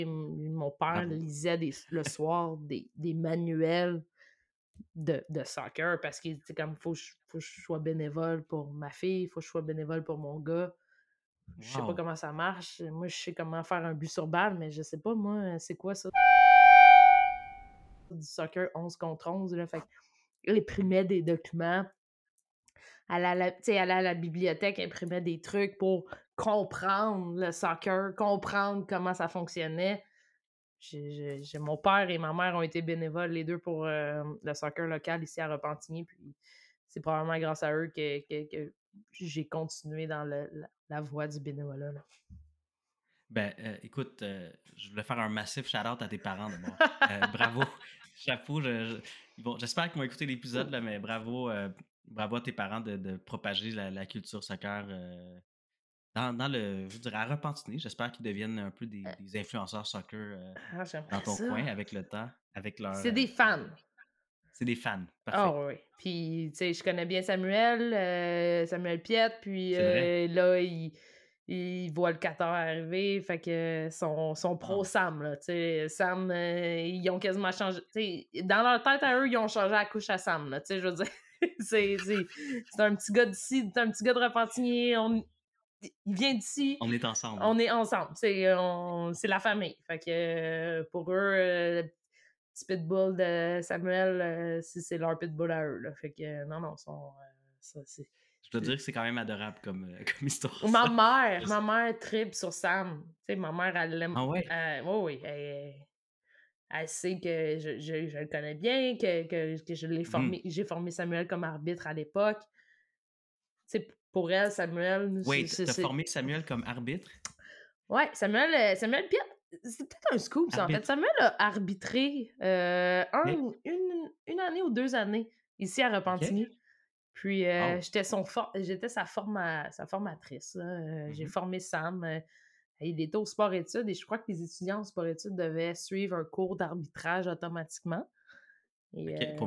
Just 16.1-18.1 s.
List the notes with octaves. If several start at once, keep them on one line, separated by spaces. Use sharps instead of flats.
F#5 G5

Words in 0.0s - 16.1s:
mon père lisait le soir des, manuels de, soccer parce qu'il était comme, faut, faut que je sois bénévole pour ma fille, il faut que je sois bénévole pour mon gars. Je sais pas comment ça marche. Moi, je sais comment faire un but sur balle, mais je sais pas, moi, c'est quoi ça